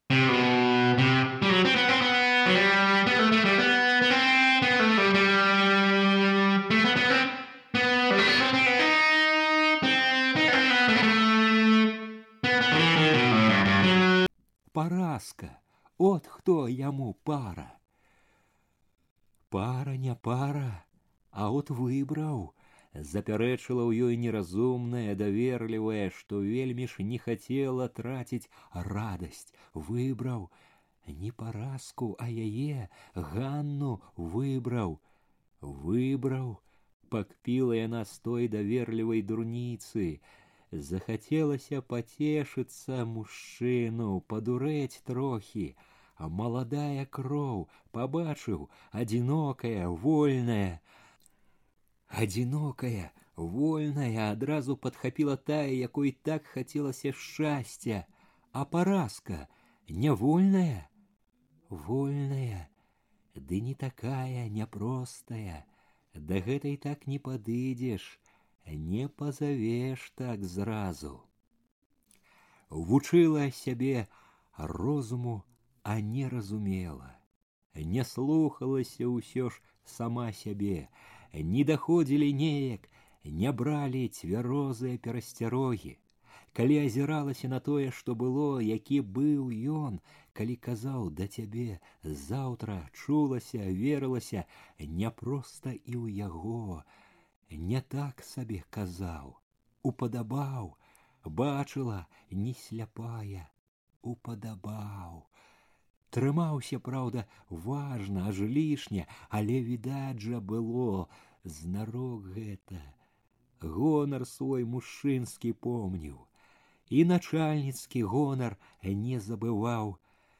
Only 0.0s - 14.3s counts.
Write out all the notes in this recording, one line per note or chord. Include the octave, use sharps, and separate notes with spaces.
C3
B2
C3
G3
F#3
C4
B3
C4
B3
F#3
G3
B3
A3
A3
G3
B3
B3
C4
B3
A3
G3
G3
A3
B3
B3
C4
B3
G3
A3
B3
C4
C4
B3
D#4
C4
D#4
B3
C4
B3
A3
B3
A3
B3
B3
D#3
E3
D#3
B2
A2
G2
G2
F#3